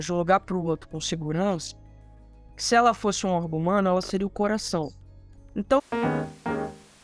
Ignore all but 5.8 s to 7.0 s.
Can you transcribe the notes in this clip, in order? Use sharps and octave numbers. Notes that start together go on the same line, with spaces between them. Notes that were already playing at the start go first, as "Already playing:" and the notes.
A#3
D#2 D#3 G#3 B3 C#4
D#2 D#3 G#3 A#3 C#4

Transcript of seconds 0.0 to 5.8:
de um lugar para o outro com segurança. Se ela fosse um órgão humano, ela seria o coração. Então,